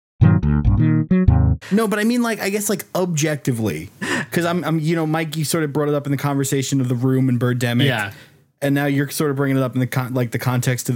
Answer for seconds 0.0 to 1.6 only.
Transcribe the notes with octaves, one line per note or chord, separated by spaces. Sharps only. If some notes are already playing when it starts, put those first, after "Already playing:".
G2 A#2 D#3 F#3
D2
A#1 G2
A#2 D#3
F#3
D#2 G#2 C3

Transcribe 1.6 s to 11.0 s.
No, but I mean, like, I guess, like, objectively, because I'm, I'm, you know, Mike, you sort of brought it up in the conversation of the room and Birdemic. Yeah. And now you're sort of bringing it up in the con- like the context of